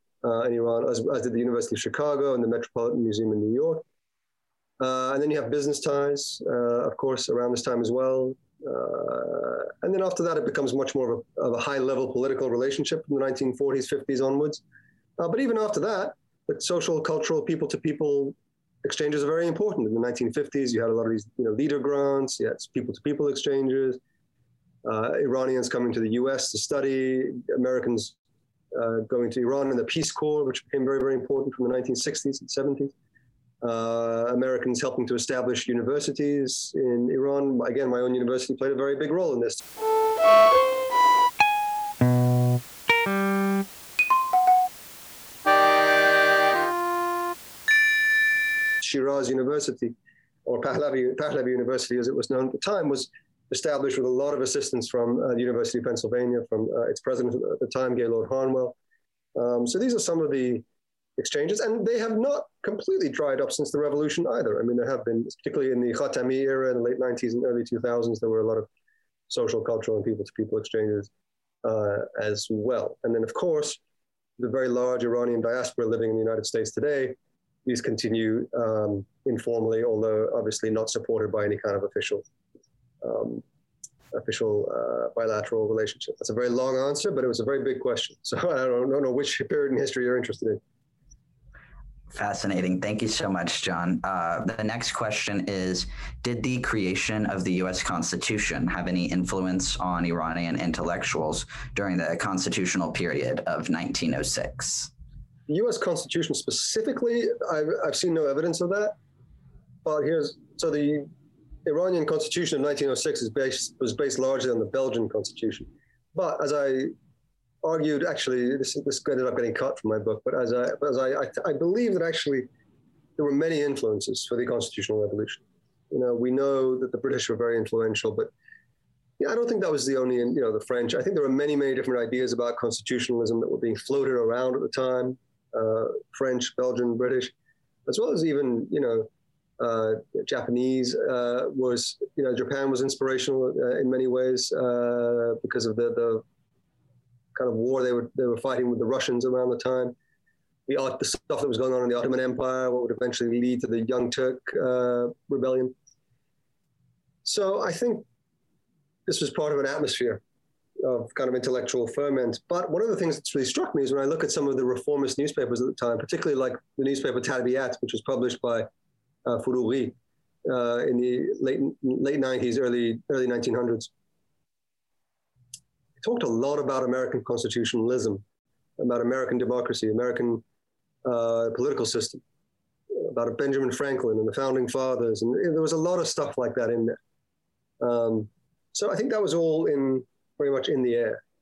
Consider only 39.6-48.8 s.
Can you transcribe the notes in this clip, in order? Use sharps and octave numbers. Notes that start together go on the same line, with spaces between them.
A4
E5 C#6
C5
B5
G#5
B2
A#4
G3
D#7
C6
F#5
F#5
D#3 D#4 G4 D5 G5 D6
F4
A6 D7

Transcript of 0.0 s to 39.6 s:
uh, in Iran, as, as, did the University of Chicago and the Metropolitan Museum in New York. And then you have business ties, of course, around this time as well. and then after that, it becomes much more of a, of a high level political relationship from the 1940s, 50s onwards. But even after that, social, cultural, people-to-people exchanges are very important. In the 1950s, you had a lot of these, you know, leader grants, you had people-to-people exchanges, uh, Iranians coming to the U.S. to study, Americans uh, going to Iran in the Peace Corps, which became very, very important from the 1960s and 70s. Uh, Americans helping to establish universities in Iran. Again, my own university played a very big role in this.